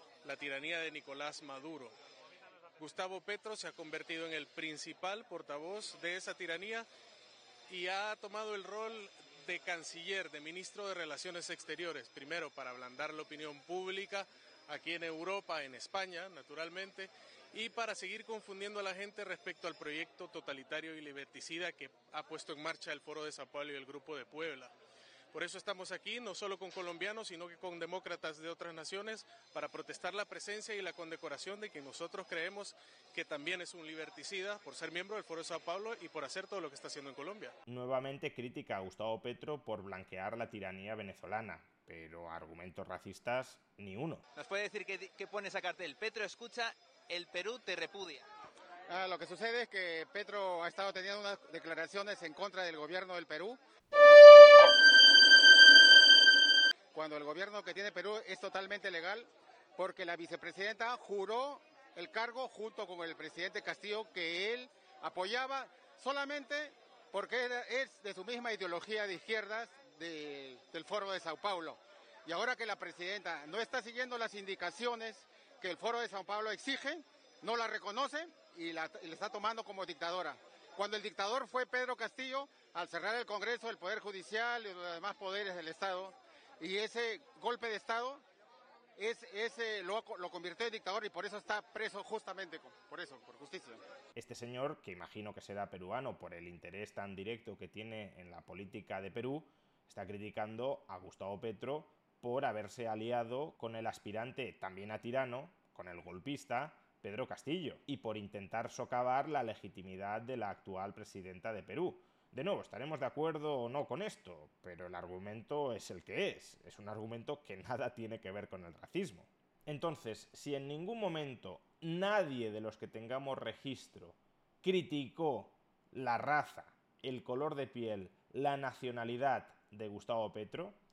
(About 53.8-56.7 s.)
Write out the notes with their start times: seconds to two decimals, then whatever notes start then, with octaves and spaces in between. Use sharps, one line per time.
53.97 D5
54.70 G6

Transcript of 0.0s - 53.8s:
la tiranía de Nicolás Maduro. Gustavo Petro se ha convertido en el principal portavoz de esa tiranía y ha tomado el rol de canciller, de ministro de Relaciones Exteriores, primero para ablandar la opinión pública aquí en Europa, en España, naturalmente, y para seguir confundiendo a la gente respecto al proyecto totalitario y liberticida que ha puesto en marcha el Foro de Sao Paulo y el Grupo de Puebla. Por eso estamos aquí, no solo con colombianos, sino que con demócratas de otras naciones, para protestar la presencia y la condecoración de quien nosotros creemos que también es un liberticida por ser miembro del Foro de Sao Paulo y por hacer todo lo que está haciendo en Colombia. Nuevamente crítica a Gustavo Petro por blanquear la tiranía venezolana, pero argumentos racistas ni uno. ¿Nos puede decir qué, pone esa cartel? Petro escucha, el Perú te repudia. Ah, lo que sucede es que Petro ha estado teniendo unas declaraciones en contra del gobierno del Perú